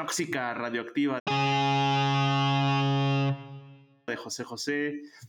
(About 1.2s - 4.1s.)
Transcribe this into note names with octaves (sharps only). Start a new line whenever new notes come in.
C#3 G#4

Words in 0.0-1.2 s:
tóxica radioactiva